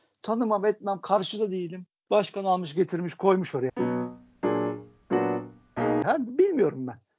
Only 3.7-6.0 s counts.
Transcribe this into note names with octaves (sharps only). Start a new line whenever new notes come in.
B2 F#3 B3
A#2 F#3 D4 G#4
A#2 F#3 B3 D4 F#4
B1 B2 A#3 D#4 G#4